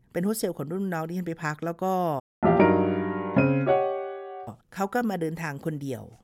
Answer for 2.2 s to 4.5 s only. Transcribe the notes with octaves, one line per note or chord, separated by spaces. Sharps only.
A#1 E2 G4 F5
G2 F#3 D#4 A#4 D7
C#3 C4 D#7
G4 C#5 D#5 F#5